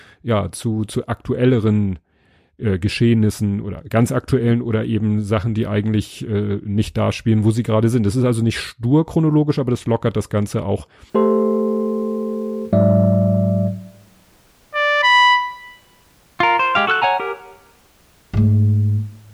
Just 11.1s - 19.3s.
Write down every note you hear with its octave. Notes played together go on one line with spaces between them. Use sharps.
A3 G4 A4 C5 C6
G#2 F#3 G#3 D5 E5
D5
B5
F4 A#4
C5
G#3 G4 F5
F#4 A4 E6 F#6
C#5 F#5 G#5 A#5
G4 A#4
G#2 A3